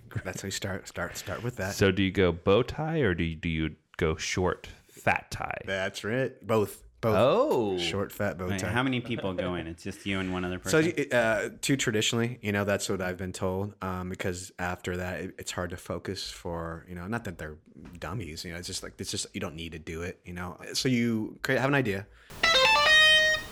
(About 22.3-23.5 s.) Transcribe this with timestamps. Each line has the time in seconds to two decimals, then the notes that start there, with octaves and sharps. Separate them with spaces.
22.44 E5
22.55 C5
22.65 A5
22.76 D5
22.86 D#5